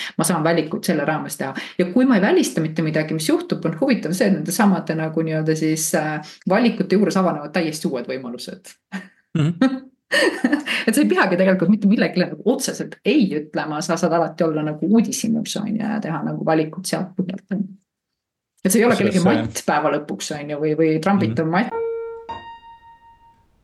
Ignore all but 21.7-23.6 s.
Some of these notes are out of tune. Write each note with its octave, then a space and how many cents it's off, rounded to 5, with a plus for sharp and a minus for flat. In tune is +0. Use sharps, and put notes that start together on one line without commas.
A#4 -30
A#5 -20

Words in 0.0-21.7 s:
ma saan valikuid selle raames teha ja kui ma ei välista mitte midagi, mis juhtub, on huvitav see, et nende samade nagu nii-öelda siis äh, valikute juures avanevad täiesti uued võimalused mm. -hmm et sa ei peagi tegelikult mitte millelegi nagu otseselt ei ütlema, sa saad alati olla nagu uudishimus on ju ja teha nagu valikud sealt põhjalt on ju. Et see ei ole kellegi matt päeva lõpuks on ju või, või trambitav mm -hmm.